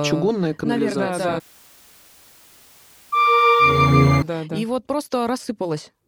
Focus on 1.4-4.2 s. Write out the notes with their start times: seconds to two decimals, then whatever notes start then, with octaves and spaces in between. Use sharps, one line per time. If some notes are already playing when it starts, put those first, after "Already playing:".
3.12 A#4 D6
3.56 E2 C#3 C7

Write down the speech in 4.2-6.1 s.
Да, да, да. И вот просто рассыпалась.